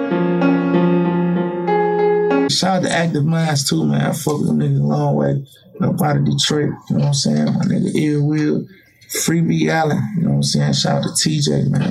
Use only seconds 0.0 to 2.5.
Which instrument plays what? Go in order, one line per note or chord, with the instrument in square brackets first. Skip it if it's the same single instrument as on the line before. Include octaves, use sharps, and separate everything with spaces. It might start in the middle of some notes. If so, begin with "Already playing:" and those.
Already playing: [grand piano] A#3 C#4
F3
C#4
F3
F3
F3
G#4
G#4
C#4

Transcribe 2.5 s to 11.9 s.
Shout out to Active Minds too, man. I fuck with them niggas a long way. Up out of Detroit. You know what I'm saying? My nigga Ear Wheel. Free B Allen. You know what I'm saying? Shout out to TJ, man.